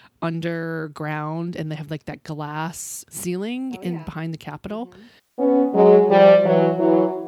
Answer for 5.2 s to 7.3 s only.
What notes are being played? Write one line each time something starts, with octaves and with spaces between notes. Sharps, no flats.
B3 C#4
F#3 G#3
F3 G3
E3 F#3
E3 F#3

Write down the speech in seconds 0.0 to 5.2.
underground and they have like that glass ceiling Oh, in yeah. behind the Capitol,